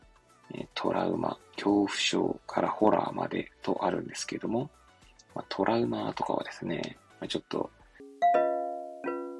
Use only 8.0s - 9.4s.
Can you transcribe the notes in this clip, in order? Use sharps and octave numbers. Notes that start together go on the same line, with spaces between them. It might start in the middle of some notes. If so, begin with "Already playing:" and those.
Already playing: C#4 G#4
F5
C#4 F4 B4 D#5
C#4 F4 B4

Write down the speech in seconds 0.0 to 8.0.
え、トラウマ、恐怖症からホラーまでとあるんですけども、まあ、トラウマとかはですね、まあ、ちょっと